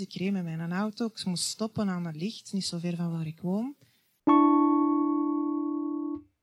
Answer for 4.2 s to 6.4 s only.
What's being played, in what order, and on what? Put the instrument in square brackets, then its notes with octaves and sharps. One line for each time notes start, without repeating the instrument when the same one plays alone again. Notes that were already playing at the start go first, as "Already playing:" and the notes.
[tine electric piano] D4 E4 A5 C#6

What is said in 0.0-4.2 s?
Ik reed met mijn auto. Ik moest stoppen aan het licht, niet zo ver van waar ik woon.